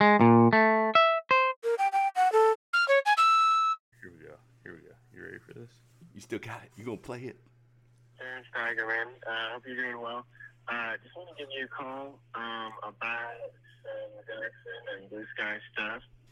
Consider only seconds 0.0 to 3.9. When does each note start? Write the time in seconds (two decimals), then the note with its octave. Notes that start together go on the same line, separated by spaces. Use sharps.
0.01 G#3
0.21 A#2
0.53 A3
0.95 E5
1.31 C5
1.64 A#4
1.78 G5
1.92 G5
2.16 F#5
2.32 A4
2.73 F6
2.88 C#5
3.05 G#5
3.17 E6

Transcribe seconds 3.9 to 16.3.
here we go. Here we go. You ready for this? You still got it. You gonna play it? Aaron Steiger, man. Uh, hope you're doing well. Uh, just want to give you a call um, about some Jackson and Blue Sky stuff